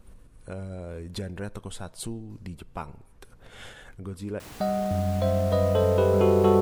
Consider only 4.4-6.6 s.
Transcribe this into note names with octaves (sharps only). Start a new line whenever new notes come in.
G3 D#5 F#5
F#2
F#2 C5 E5
F#2 B4 D#5
A4 C5
F#2
G4 B4
G3
F#4 A4
G3 F#4 A4